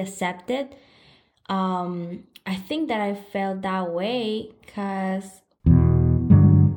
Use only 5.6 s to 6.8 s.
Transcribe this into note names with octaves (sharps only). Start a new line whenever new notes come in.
E2 B2
G2 D3 F#3 G#3